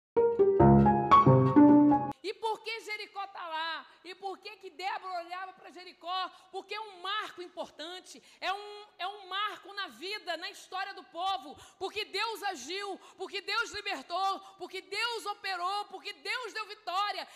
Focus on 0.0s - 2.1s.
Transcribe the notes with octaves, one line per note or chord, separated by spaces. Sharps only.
A#4
G4
C#2
G#5
C#6
C3
D4
D4
G#5